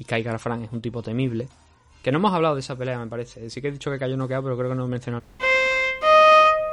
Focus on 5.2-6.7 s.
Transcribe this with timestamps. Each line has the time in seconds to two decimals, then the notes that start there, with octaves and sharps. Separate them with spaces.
5.42 C5
6.03 D#5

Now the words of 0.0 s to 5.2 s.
Kai Kara France es un tipo temible, que no hemos hablado de esa pelea, me parece. Sí que he dicho que cayó noqueado, pero creo que no he mencionado